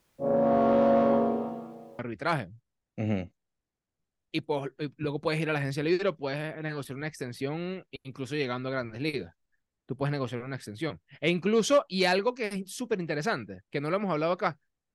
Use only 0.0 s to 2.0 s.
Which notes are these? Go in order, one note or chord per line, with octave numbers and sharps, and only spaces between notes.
E2 A#2 C#3 A#3 C#5